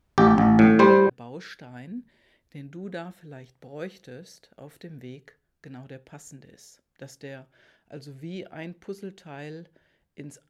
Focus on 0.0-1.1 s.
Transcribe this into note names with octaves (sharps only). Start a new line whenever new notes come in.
A1 G4
A1
A2
G3 C5